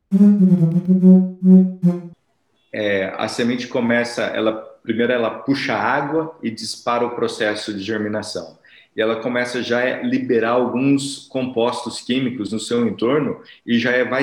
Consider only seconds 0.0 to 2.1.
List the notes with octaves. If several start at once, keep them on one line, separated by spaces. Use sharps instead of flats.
G3
G#3
F#3
F3
E3
F3
F#3
F#3
F#3
F3